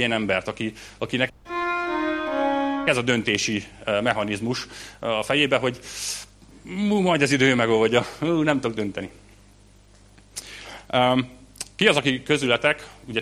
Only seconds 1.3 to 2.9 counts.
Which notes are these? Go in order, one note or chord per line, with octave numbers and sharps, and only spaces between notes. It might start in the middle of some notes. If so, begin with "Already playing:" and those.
F4
D#4
C#4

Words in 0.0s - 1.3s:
ilyen embert, aki, akinek